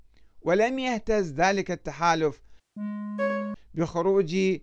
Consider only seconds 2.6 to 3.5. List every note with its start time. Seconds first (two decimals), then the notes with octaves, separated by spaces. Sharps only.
2.76 G#3
3.19 C#5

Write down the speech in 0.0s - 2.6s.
ولم يهتز ذلك التحالف